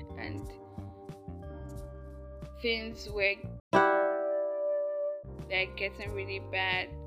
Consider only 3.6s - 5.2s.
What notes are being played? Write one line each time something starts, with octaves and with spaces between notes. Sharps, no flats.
E4 G4 D5 F#5